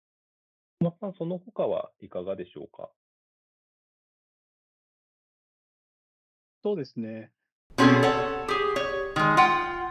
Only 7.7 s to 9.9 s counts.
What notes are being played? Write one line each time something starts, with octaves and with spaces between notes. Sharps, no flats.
B2 C4 C#4 F#4 G#4 A4
A4 C#5 F#5
G4 G#4
C#5
D#3 G#3
F4 F#5 G5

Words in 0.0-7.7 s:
小松さん、その他はいかがでしょうか？そうですね。